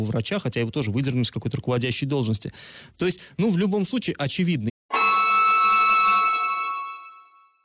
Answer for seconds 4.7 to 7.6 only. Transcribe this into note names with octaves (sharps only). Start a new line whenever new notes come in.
C#6 E6